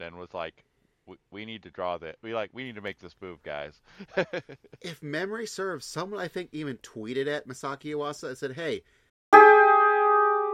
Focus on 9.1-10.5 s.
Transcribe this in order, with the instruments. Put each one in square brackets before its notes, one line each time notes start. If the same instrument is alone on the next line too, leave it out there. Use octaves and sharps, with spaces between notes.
[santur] G4 G#4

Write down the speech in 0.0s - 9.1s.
and was like, we, we need to draw that. We like we need to make this move, guys. if memory serves, someone I think even tweeted at Masaki Yuasa and said, "Hey,